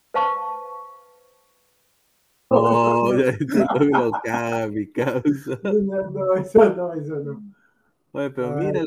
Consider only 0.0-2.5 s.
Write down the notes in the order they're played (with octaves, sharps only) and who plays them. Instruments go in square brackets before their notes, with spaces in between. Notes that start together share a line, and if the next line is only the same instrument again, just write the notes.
[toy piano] B4 C5 F5 A5 C#6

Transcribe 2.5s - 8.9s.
No, ya esto no lo caga mi causa. No, no, eso no, eso no. Oye, pero Ay, mira no.